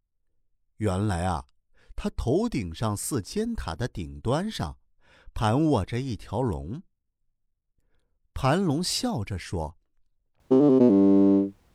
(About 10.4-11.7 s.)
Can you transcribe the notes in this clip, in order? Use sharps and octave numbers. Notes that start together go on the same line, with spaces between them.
C3
D3
C3
B2
G2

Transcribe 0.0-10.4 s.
原来啊。他头顶上四尖塔的顶端上，盘卧着一条龙。盘龙笑着说